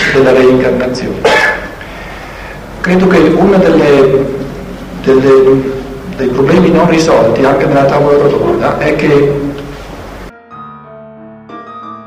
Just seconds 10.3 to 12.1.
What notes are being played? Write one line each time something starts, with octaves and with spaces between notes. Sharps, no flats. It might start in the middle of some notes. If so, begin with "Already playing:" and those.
Already playing: F2 A#3 F6
D2 D#6
A3
A2
A#3 D6
D#6
A2 D6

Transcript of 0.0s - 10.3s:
della reincarnazione. Credo che uno dei problemi non risolti anche nella tavola rotonda è che